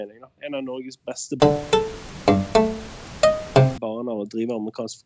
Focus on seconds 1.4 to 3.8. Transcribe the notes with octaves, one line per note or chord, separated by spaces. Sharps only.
D3
A4
G2
A3
D#5
C3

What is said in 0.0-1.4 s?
mening, da, en av Norges beste